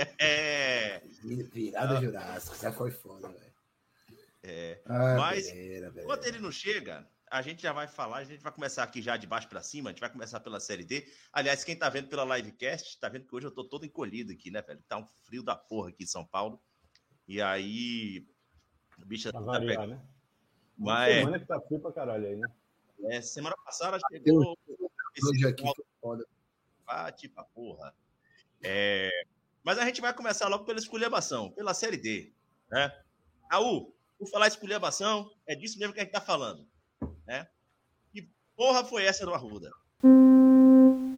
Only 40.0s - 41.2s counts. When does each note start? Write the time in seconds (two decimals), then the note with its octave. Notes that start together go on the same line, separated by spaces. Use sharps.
40.03 C4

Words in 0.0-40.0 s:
É. Virada jurássica, já foi foda, velho. É. Ah, Mas, Pereira, enquanto ele não chega, a gente já vai falar, a gente vai começar aqui já de baixo para cima, a gente vai começar pela Série D. Aliás, quem tá vendo pela livecast, tá vendo que hoje eu tô todo encolhido aqui, né, velho? Tá um frio da porra aqui em São Paulo. E aí, A bicha Pra tá variar, pegando. né? Mas Semana que tá frio pra caralho aí, né? é, semana passada chegou esse Hoje aqui foi foda. bate pra porra. É, mas a gente vai começar logo pela esculhambação, pela Série D. Né? Raul, por falar esculhambação, é disso mesmo que a gente tá falando. Né? Que porra foi essa do Arruda?